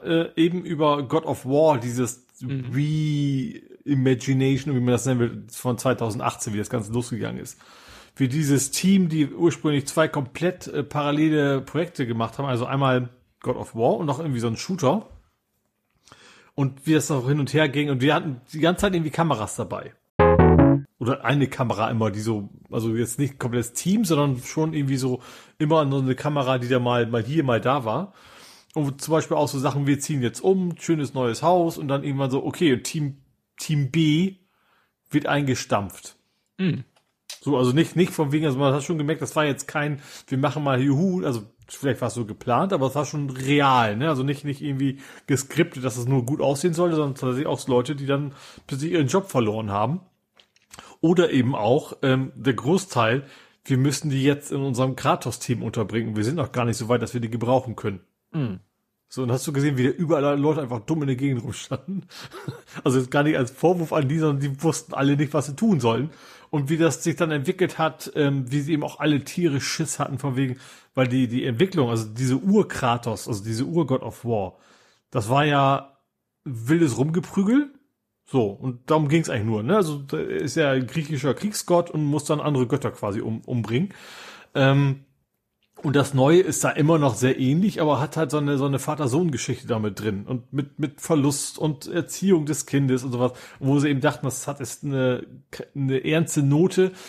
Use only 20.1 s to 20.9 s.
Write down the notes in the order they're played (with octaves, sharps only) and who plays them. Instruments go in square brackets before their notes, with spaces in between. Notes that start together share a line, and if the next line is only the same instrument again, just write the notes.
[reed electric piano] E2 G#4 C5
E2 F#4 A4
C#3 C#4 E4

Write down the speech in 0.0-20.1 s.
äh, eben über God of War, dieses mhm. Reimagination, wie man das nennen will, von 2018, wie das Ganze losgegangen ist. Wie dieses Team, die ursprünglich zwei komplett äh, parallele Projekte gemacht haben, also einmal God of War und noch irgendwie so ein Shooter. Und wie das noch hin und her ging. Und wir hatten die ganze Zeit irgendwie Kameras dabei